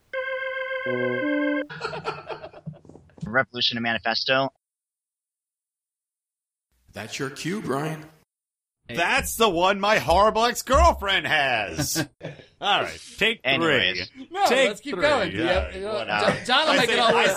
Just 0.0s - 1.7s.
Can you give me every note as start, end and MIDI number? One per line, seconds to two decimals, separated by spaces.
0.14 1.62 72
0.86 1.17 47
1.22 1.61 62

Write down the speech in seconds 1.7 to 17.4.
Revolution and Manifesto. That's your cue, Brian. That's the one my horrible ex-girlfriend has. All right, take three. Anyways. No, Take let's keep three. going. Yeah, Yep, you. John- John will I make say, it all I work.